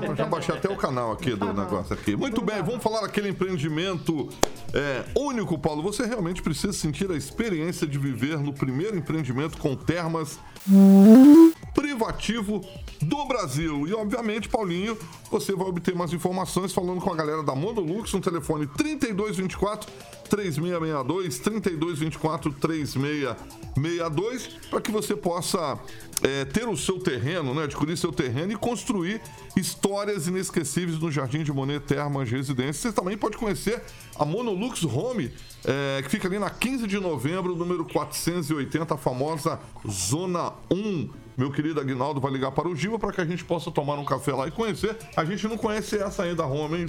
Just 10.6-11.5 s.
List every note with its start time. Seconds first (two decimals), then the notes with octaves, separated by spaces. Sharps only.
10.67 G3
11.06 A3
11.15 C4
11.24 D4
11.35 E4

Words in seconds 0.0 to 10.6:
não já tá baixei até o canal aqui do negócio aqui. Muito bem, vamos falar daquele empreendimento é, único, Paulo. Você realmente precisa sentir a experiência de viver no primeiro empreendimento com termas